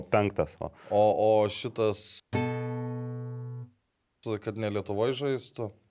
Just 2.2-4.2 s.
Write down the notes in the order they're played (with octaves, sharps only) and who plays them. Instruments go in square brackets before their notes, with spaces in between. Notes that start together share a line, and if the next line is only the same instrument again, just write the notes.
[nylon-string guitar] B2 A4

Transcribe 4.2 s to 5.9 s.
kad ne Lietuvoje žaistų?